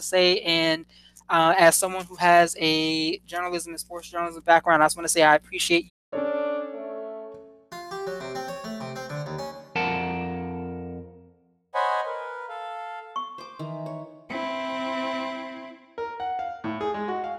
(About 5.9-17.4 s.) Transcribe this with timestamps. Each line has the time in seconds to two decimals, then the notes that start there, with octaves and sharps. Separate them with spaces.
6.13 C#4 D4 A4 C#5
6.73 A3
7.72 F4
7.91 G4
8.07 F#3
8.20 C3
8.35 C4
8.48 C#5
8.64 A3
8.80 C3
8.96 C4
9.10 D3
9.26 D#2
9.39 C#4
9.76 F2 A#4 F#5 A5
11.75 C5 C#5 D#5 F#5 G#5 B5
12.06 A#4 B4
12.49 A4 F5
13.16 C#6
13.38 C5 D6
13.59 D#3 E3
13.86 C#5
14.30 C4 E4
15.98 A#4
16.20 F#5
16.39 F5
16.64 A2
16.81 G#4
16.94 G#3
17.08 F#4
17.24 F5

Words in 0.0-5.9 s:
say, and uh, as someone who has a journalism and sports journalism background, I just want to say I appreciate